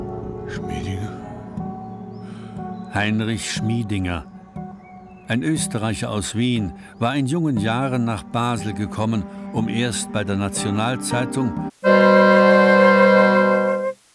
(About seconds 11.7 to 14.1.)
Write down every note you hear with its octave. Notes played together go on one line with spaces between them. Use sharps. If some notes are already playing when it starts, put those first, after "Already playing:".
B2 G3 C5